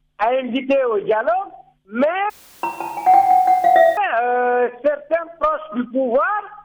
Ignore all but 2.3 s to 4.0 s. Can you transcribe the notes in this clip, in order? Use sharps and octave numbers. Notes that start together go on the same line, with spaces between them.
A#5
A5
G#5
F#5
G5
G5
F#5
F5
E5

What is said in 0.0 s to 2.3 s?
à inviter au dialogue mais